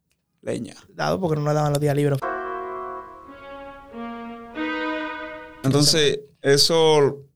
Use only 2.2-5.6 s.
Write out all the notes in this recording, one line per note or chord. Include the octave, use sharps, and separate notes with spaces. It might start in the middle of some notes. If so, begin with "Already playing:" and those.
A#3 E4 F#4 C5
C#4
A#3
D#4 B4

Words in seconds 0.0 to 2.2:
leña. Dado porque no nos daban los días libres.